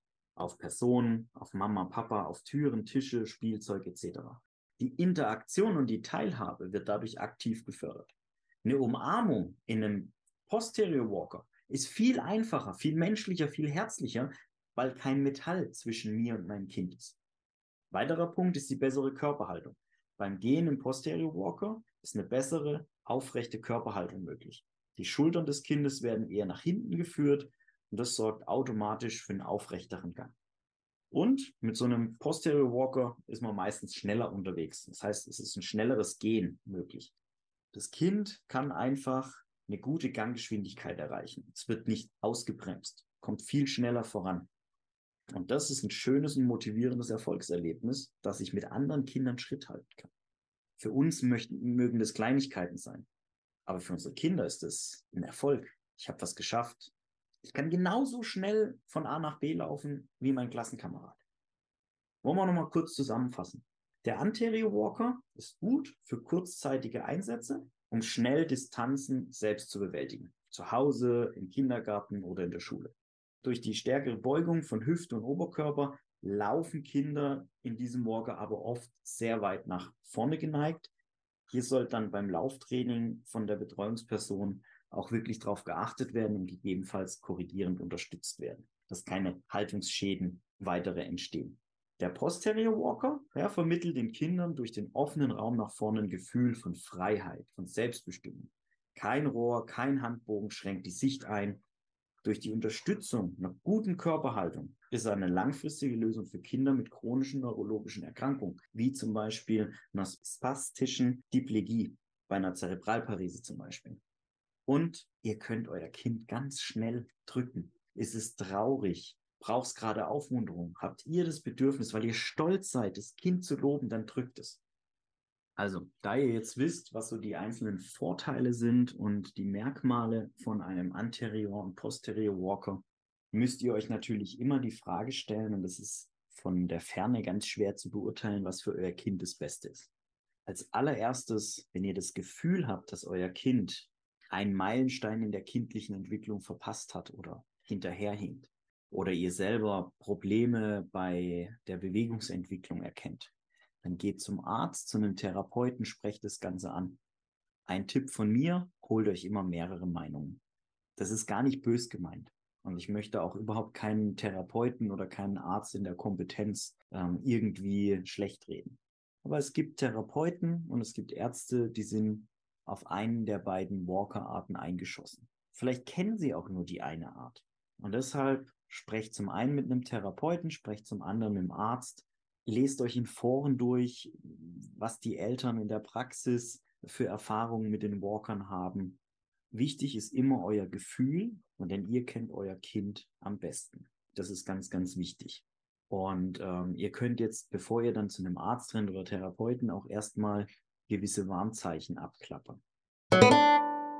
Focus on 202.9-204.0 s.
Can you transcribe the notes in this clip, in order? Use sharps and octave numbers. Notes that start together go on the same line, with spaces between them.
F#3
B3
D4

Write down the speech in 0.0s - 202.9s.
Auf Personen, auf Mama, Papa, auf Türen, Tische, Spielzeug etc. Die Interaktion und die Teilhabe wird dadurch aktiv gefördert. Eine Umarmung in einem Posterior Walker ist viel einfacher, viel menschlicher, viel herzlicher, weil kein Metall zwischen mir und meinem Kind ist. Weiterer Punkt ist die bessere Körperhaltung. Beim Gehen im Posterior Walker ist eine bessere, aufrechte Körperhaltung möglich. Die Schultern des Kindes werden eher nach hinten geführt und das sorgt automatisch für einen aufrechteren Gang. Und mit so einem Posterior Walker ist man meistens schneller unterwegs. Das heißt, es ist ein schnelleres Gehen möglich. Das Kind kann einfach eine gute Ganggeschwindigkeit erreichen. Es wird nicht ausgebremst, kommt viel schneller voran. Und das ist ein schönes und motivierendes Erfolgserlebnis, dass ich mit anderen Kindern Schritt halten kann. Für uns möchten, mögen das Kleinigkeiten sein. Aber für unsere Kinder ist es ein Erfolg. Ich habe was geschafft. Ich kann genauso schnell von A nach B laufen wie mein Klassenkamerad. Wollen wir nochmal kurz zusammenfassen. Der Anterior Walker ist gut für kurzzeitige Einsätze, um schnell Distanzen selbst zu bewältigen. Zu Hause, im Kindergarten oder in der Schule. Durch die stärkere Beugung von Hüfte und Oberkörper laufen Kinder in diesem Walker aber oft sehr weit nach vorne geneigt. Hier soll dann beim Lauftraining von der Betreuungsperson auch wirklich darauf geachtet werden und gegebenenfalls korrigierend unterstützt werden, dass keine Haltungsschäden weitere entstehen. Der Posterior Walker ja, vermittelt den Kindern durch den offenen Raum nach vorne ein Gefühl von Freiheit, von Selbstbestimmung. Kein Rohr, kein Handbogen schränkt die Sicht ein. Durch die Unterstützung einer guten Körperhaltung ist eine langfristige Lösung für Kinder mit chronischen neurologischen Erkrankungen, wie zum Beispiel einer spastischen Diplegie, bei einer Zerebralparese zum Beispiel. Und ihr könnt euer Kind ganz schnell drücken. Es ist traurig, brauchst gerade Aufmunterung, habt ihr das Bedürfnis, weil ihr stolz seid, das Kind zu loben, dann drückt es. Also, da ihr jetzt wisst, was so die einzelnen Vorteile sind und die Merkmale von einem Anterior und Posterior Walker, müsst ihr euch natürlich immer die Frage stellen, und das ist von der Ferne ganz schwer zu beurteilen, was für euer Kind das Beste ist. Als allererstes, wenn ihr das Gefühl habt, dass euer Kind einen Meilenstein in der kindlichen Entwicklung verpasst hat oder hinterherhinkt, oder ihr selber Probleme bei der Bewegungsentwicklung erkennt, dann geht zum Arzt, zu einem Therapeuten, sprecht das Ganze an. Ein Tipp von mir, holt euch immer mehrere Meinungen. Das ist gar nicht bös gemeint. Und ich möchte auch überhaupt keinen Therapeuten oder keinen Arzt in der Kompetenz ähm, irgendwie schlecht reden. Aber es gibt Therapeuten und es gibt Ärzte, die sind auf einen der beiden Walker-Arten eingeschossen. Vielleicht kennen sie auch nur die eine Art. Und deshalb Sprecht zum einen mit einem Therapeuten, sprecht zum anderen mit dem Arzt, lest euch in Foren durch, was die Eltern in der Praxis für Erfahrungen mit den Walkern haben. Wichtig ist immer euer Gefühl und denn ihr kennt euer Kind am besten. Das ist ganz, ganz wichtig. Und ähm, ihr könnt jetzt, bevor ihr dann zu einem Arzt rennt oder Therapeuten, auch erstmal gewisse Warnzeichen abklappern.